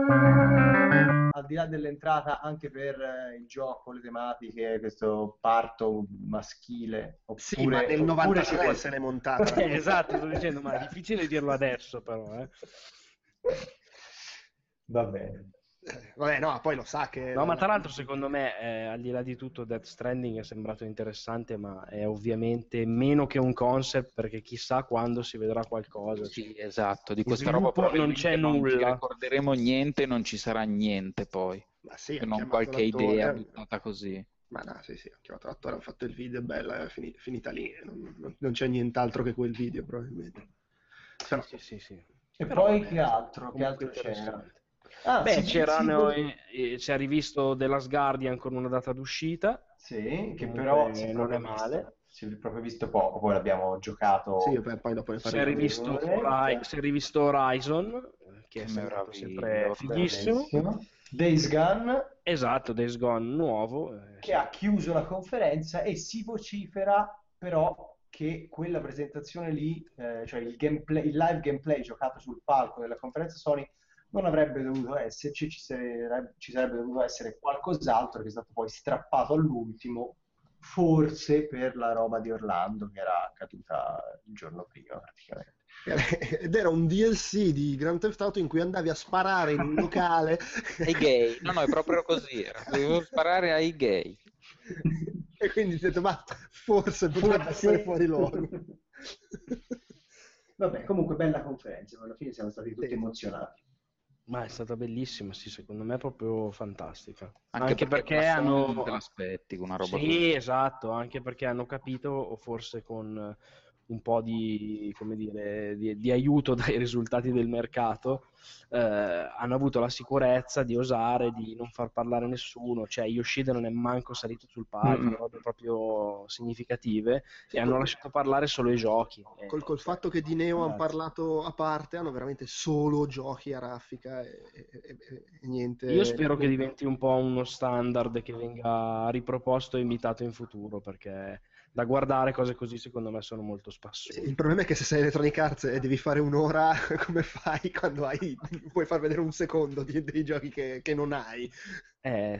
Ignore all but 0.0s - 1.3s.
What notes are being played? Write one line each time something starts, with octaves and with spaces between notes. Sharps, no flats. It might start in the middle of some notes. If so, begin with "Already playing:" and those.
Already playing: C#4
C3
C2
C2
C4
G3
D3
D3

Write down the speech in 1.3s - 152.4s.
al di là dell'entrata, anche per eh, il gioco, le tematiche, questo parto maschile? Oppure, Sì, ma nel oppure 93 si se può- l'è montata. Eh, esatto, sto dicendo, ma è difficile dirlo adesso, però. Eh. Va bene. Vabbè, no, poi lo sa che... No, ma tra l'altro, secondo me, eh, al di là di tutto, Death Stranding è sembrato interessante, ma è ovviamente meno che un concept, perché chissà quando si vedrà qualcosa. Sì, esatto, di questa roba non c'è non ci nulla. ricorderemo niente, non ci sarà niente poi, Ma sì, se non qualche l'attore, idea buttata così. Ma no, sì, sì, ho chiamato l'attore, ho fatto il video, è bella, è fini- finita lì. Non, non- non c'è nient'altro che quel video, probabilmente. Però, Sì, sì, sì. E Però, poi vabbè, che altro? Che altro c'era? Ah, Beh, si- c'erano, si- eh, si è rivisto The Last Guardian con una data d'uscita. Sì, che però è non è male. visto- si è proprio visto poco, poi l'abbiamo giocato. sì, poi dopo Si è, rivisto Ori- si è rivisto Horizon, eh, che è Che sembrato meraviglia, sempre fighissimo. Days Gone Esatto, Days Gone nuovo. eh, che ha chiuso la conferenza e si vocifera però che quella presentazione lì, eh, cioè il, gameplay, il live gameplay giocato sul palco della conferenza Sony, non avrebbe dovuto esserci, ci sarebbe, ci sarebbe dovuto essere qualcos'altro che è stato poi strappato all'ultimo, forse per la roba di Orlando che era accaduta il giorno prima praticamente. Ed era un DLC di Grand Theft Auto in cui andavi a sparare in un locale ai gay. No, no, è proprio così. Era. Dovevo sparare ai gay. e quindi ti ho detto, ma forse potrebbe essere fuori luogo. Vabbè, comunque bella conferenza, alla fine siamo stati tutti sì. emozionati. Ma è stata bellissima, sì, secondo me è proprio fantastica. Anche, anche perché, perché hanno... Te l'aspetti, una roba Sì, così. esatto, anche perché hanno capito, o forse con un po' di, dire, di, di aiuto dai risultati del mercato, eh, hanno avuto la sicurezza di osare, di non far parlare nessuno, cioè Yoshida non è manco salito sul palco, mm. robe proprio significative, sì, e hanno lasciato parlare solo i giochi. Col, col fatto che di Neo hanno parlato a parte, hanno veramente solo giochi a raffica e, e, e niente. Io spero che diventi un po' uno standard che venga riproposto e imitato in futuro, perché da guardare cose così secondo me sono molto spassose. Il problema è che se sei Electronic Arts e devi fare un'ora, come fai quando hai, puoi far vedere un secondo di, dei giochi che, che non hai? Eh